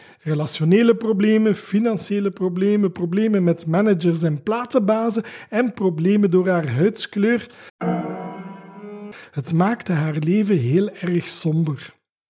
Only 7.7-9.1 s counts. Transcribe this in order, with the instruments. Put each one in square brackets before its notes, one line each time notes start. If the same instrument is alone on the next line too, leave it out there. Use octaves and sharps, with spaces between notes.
[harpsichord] F3 A#3 D#4 [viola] F#3
[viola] G3
G#3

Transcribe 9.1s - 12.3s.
Het maakte haar leven heel erg somber.